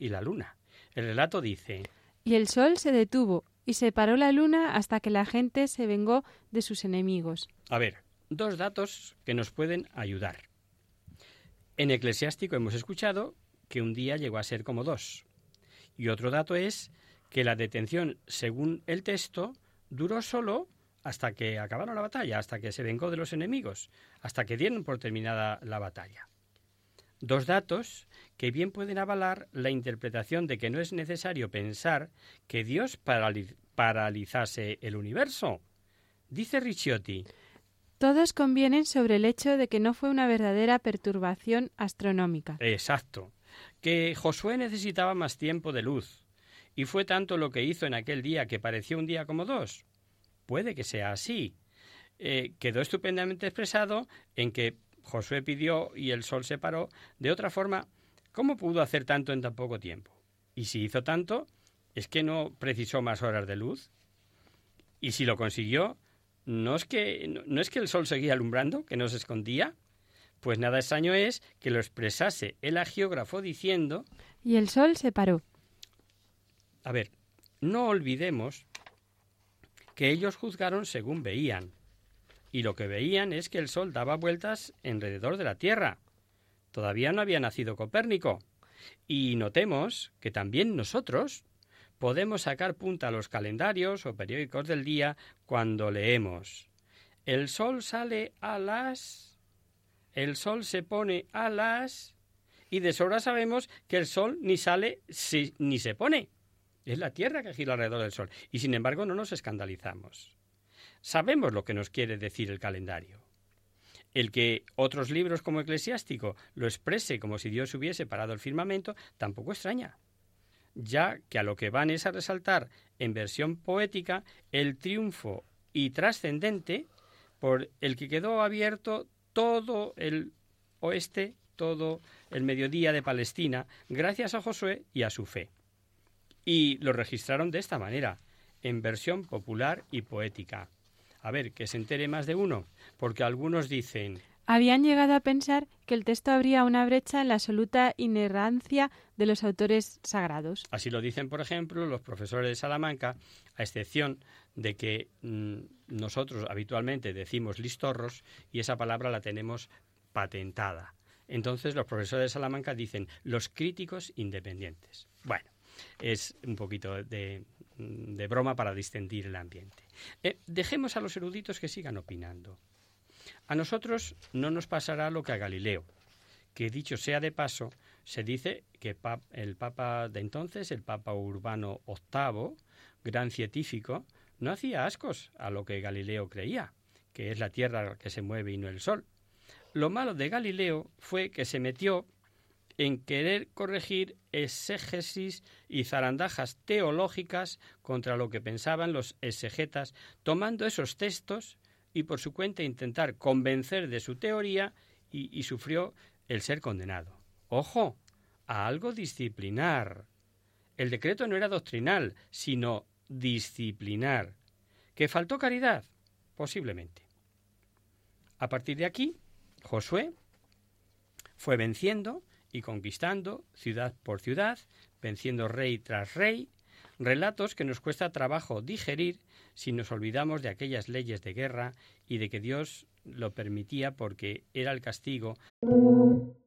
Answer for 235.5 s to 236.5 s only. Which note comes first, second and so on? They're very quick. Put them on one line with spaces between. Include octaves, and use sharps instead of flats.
A#3 B3 B2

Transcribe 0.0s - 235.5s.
y la luna. El relato dice Y el sol se detuvo y se paró la luna hasta que la gente se vengó de sus enemigos. A ver, dos datos que nos pueden ayudar. En Eclesiástico hemos escuchado que un día llegó a ser como dos. Y otro dato es que la detención, según el texto, duró solo hasta que acabaron la batalla, hasta que se vengó de los enemigos, hasta que dieron por terminada la batalla. Dos datos que bien pueden avalar la interpretación de que no es necesario pensar que Dios paralizase el universo. Dice Ricciotti. Todos convienen sobre el hecho de que no fue una verdadera perturbación astronómica. Exacto. Que Josué necesitaba más tiempo de luz. Y fue tanto lo que hizo en aquel día que pareció un día como dos. Puede que sea así. Eh, quedó estupendamente expresado en que Josué pidió y el sol se paró. De otra forma, ¿cómo pudo hacer tanto en tan poco tiempo? Y si hizo tanto, ¿es que no precisó más horas de luz? Y si lo consiguió, ¿no es que, no, es que el sol seguía alumbrando, que no se escondía? Pues nada extraño es que lo expresase el agiógrafo diciendo... Y el sol se paró. A ver, no olvidemos que ellos juzgaron según veían, y lo que veían es que el Sol daba vueltas alrededor de la Tierra. Todavía no había nacido Copérnico. Y notemos que también nosotros podemos sacar punta a los calendarios o periódicos del día cuando leemos. El Sol sale a las... El Sol se pone a las... Y de sobra sabemos que el Sol ni sale ni se pone. Es la Tierra que gira alrededor del Sol. Y sin embargo no nos escandalizamos. Sabemos lo que nos quiere decir el calendario. El que otros libros como Eclesiástico lo exprese como si Dios hubiese parado el firmamento tampoco extraña, ya que a lo que van es a resaltar en versión poética el triunfo y trascendente por el que quedó abierto todo el oeste, todo el mediodía de Palestina, gracias a Josué y a su fe. Y lo registraron de esta manera, en versión popular y poética. A ver, que se entere más de uno, porque algunos dicen... Habían llegado a pensar que el texto abría una brecha en la absoluta inerrancia de los autores sagrados. Así lo dicen, por ejemplo, los profesores de Salamanca, a excepción de que mm, nosotros habitualmente decimos listorros y esa palabra la tenemos patentada. Entonces los profesores de Salamanca dicen los críticos independientes. Bueno, es un poquito de, de broma para distender el ambiente. Eh, dejemos a los eruditos que sigan opinando. A nosotros no nos pasará lo que a Galileo, que dicho sea de paso, se dice que el Papa de entonces, el Papa Urbano VIII, gran científico, no hacía ascos a lo que Galileo creía, que es la Tierra que se mueve y no el Sol. Lo malo de Galileo fue que se metió en querer corregir exégesis y zarandajas teológicas contra lo que pensaban los exegetas, tomando esos textos y por su cuenta intentar convencer de su teoría y, y sufrió el ser condenado. Ojo, a algo disciplinar. El decreto no era doctrinal, sino disciplinar. ¿Que faltó caridad? Posiblemente. A partir de aquí, Josué fue venciendo y conquistando ciudad por ciudad, venciendo rey tras rey, Relatos que nos cuesta trabajo digerir si nos olvidamos de aquellas leyes de guerra y de que Dios lo permitía porque era el castigo